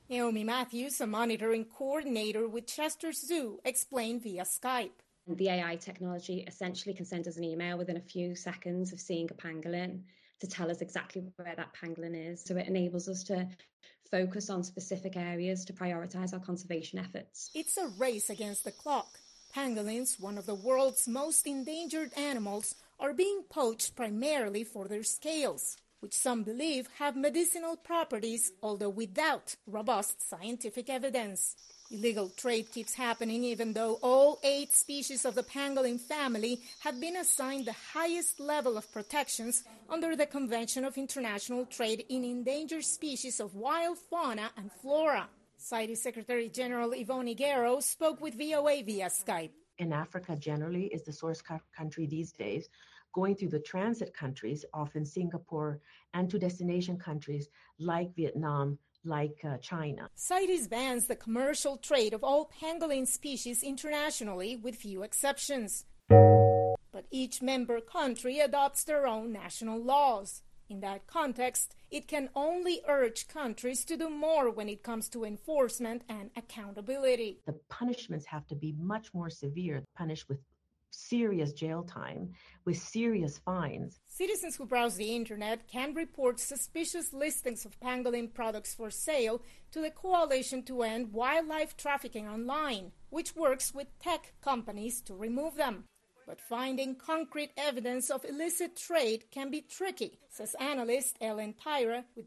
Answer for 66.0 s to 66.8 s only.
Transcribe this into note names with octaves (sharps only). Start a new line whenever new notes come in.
G#2 A#4 C#5 F#5